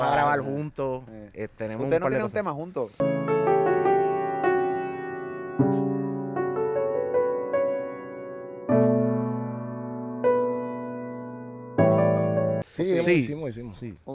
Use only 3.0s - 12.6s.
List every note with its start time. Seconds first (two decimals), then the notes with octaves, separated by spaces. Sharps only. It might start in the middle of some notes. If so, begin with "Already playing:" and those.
Already playing: C#3 E3 A3 C#5
3.28 A4
3.47 G4
3.66 F#4
3.85 G4
4.44 F#4
5.59 C#3 G3
6.36 F#4
6.56 A4
6.76 C#5
6.95 B4
7.14 B4
7.53 C#5
8.69 B2 A3 D5
10.24 B4
11.78 A2 E3 G3 C#5
11.98 D5
12.17 D5
12.37 C#5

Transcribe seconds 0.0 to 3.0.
Vamos a grabar juntos. Eh. eh, tenemos Ustedes no tienen un tema juntos.